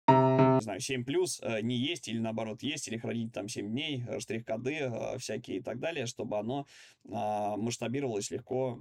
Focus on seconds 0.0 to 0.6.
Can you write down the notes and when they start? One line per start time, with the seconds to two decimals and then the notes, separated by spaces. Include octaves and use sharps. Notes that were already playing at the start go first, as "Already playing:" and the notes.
0.08 C3 A#5
0.38 C3